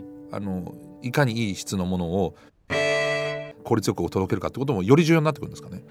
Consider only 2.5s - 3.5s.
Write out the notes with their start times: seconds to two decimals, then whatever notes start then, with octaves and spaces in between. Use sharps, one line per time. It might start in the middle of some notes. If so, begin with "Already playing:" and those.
2.69 D3 E5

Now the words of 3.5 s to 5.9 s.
効率よく届けるかってこともより重要になってくるんですかね。